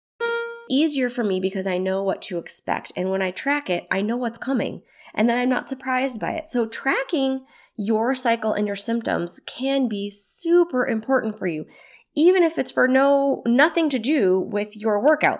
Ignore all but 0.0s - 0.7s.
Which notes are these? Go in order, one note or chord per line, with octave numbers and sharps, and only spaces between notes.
A#4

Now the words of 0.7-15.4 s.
easier for me because I know what to expect. And when I track it, I know what's coming and then I'm not surprised by it. So tracking your cycle and your symptoms can be super important for you, even if it's for no, nothing to do with your workout,